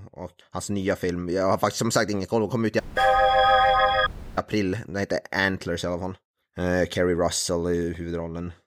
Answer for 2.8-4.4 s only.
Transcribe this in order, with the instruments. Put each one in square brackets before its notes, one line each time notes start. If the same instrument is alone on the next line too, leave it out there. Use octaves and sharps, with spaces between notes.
[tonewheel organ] C5 D#5 G#6 [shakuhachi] G5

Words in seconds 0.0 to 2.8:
Och hans nya film, jag har faktiskt som sagt ingen koll, den kom ut i